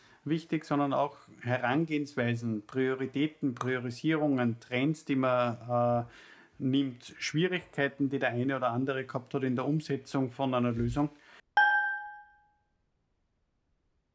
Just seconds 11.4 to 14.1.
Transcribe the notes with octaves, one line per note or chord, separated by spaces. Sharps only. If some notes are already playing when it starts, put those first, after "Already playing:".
G#5 G6